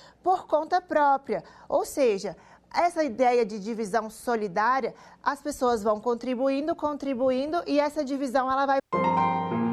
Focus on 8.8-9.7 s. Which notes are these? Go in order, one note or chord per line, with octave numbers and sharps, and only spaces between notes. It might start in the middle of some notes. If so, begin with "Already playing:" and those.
G2 F3 C4 C6
A#5
G5 C6
A#2 F3 A#3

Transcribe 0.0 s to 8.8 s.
por conta própria, ou seja, essa ideia de divisão solidária, as pessoas vão contribuindo, contribuindo e essa divisão ela vai